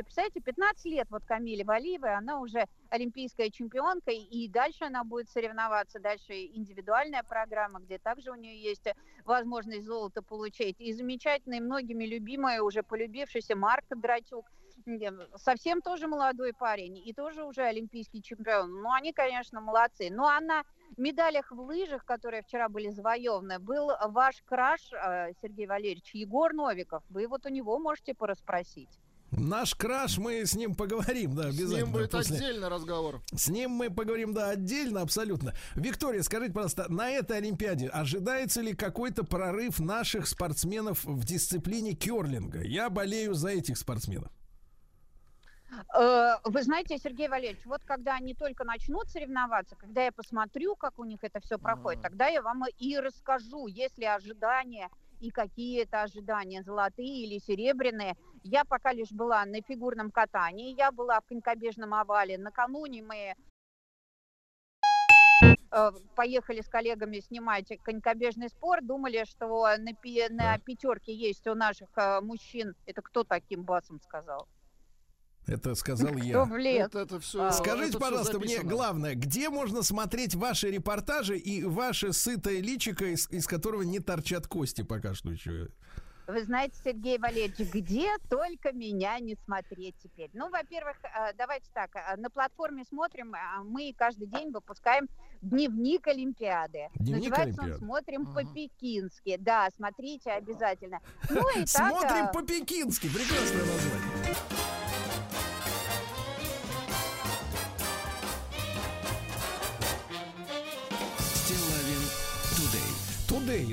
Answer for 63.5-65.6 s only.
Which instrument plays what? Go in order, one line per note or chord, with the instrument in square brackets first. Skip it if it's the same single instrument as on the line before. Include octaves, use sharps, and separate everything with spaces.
[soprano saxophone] G#5
[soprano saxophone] G#5 [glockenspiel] E7
[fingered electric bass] F2 B2 [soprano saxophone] A#3